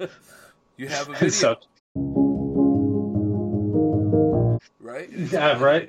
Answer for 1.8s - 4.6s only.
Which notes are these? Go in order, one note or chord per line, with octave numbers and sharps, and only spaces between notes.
C#2
C#3 G#3 C#4 F4
C#2
C#3 G#3 C#4 F4
G#2
G#3 F4
G#2
G#3 F4
G#2
D#3 A#3 D#4
G#2
D#3 A#3 D#4
A#1